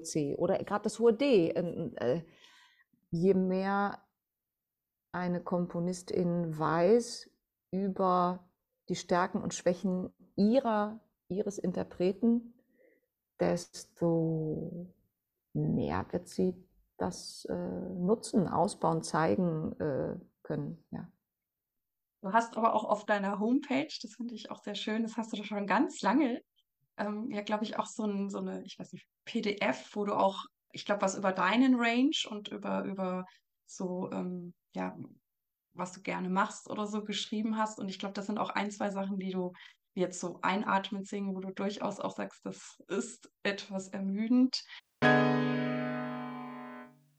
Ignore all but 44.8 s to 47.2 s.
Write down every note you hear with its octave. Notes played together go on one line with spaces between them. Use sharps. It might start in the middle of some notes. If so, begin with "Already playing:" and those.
D3 B3 G#4 D#5 F#5 G#6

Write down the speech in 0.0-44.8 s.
C oder gerade das hohe D. Äh, je mehr eine Komponistin weiß über die Stärken und Schwächen ihrer, ihres Interpreten, desto mehr wird sie das äh, nutzen, ausbauen, zeigen äh, können. Ja. Du hast aber auch auf deiner Homepage, das finde ich auch sehr schön, das hast du schon ganz lange, ähm, ja, glaube ich, auch so, ein, so eine, ich weiß nicht, PDF, wo du auch, ich glaube, was über deinen Range und über, über so ähm, ja, was du gerne machst oder so geschrieben hast. Und ich glaube, das sind auch ein, zwei Sachen, die du jetzt so einatmend singen, wo du durchaus auch sagst, das ist etwas ermüdend.